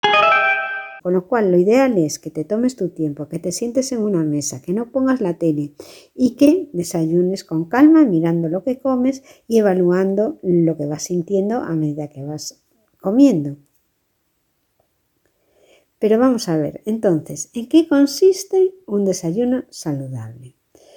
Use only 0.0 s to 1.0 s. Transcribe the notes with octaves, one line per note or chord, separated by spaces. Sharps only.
G#4
D#5
E5
G5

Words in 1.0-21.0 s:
Con lo cual lo ideal es que te tomes tu tiempo, que te sientes en una mesa, que no pongas la tele y que desayunes con calma mirando lo que comes y evaluando lo que vas sintiendo a medida que vas comiendo. Pero vamos a ver, entonces, ¿en qué consiste un desayuno saludable?